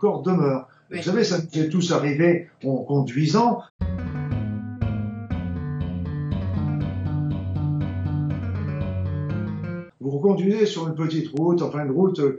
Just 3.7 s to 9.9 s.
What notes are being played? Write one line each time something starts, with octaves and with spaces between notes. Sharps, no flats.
F2 F#3
B3
D3
B3
G#2 B3
G#2 A#3
F2 B3
D3
F2
D3
F#2
F#3
D3 G#3
A#3
F#2 B3
D3
F#2
D3
F#2 B3
D3
F#2 B3
A#3
D3 G#3
F#3
F#2
D3
G#2 F3
D#3
F3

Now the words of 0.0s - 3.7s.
corps demeure. Vous savez, ça nous est tous arrivé en conduisant.